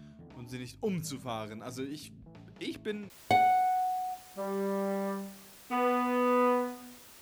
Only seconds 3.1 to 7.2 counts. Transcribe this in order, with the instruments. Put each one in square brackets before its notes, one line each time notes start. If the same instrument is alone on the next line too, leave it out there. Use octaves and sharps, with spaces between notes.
[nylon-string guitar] F#5
[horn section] G3
B3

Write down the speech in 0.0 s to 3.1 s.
und sie nicht umzufahren. Also ich, ich bin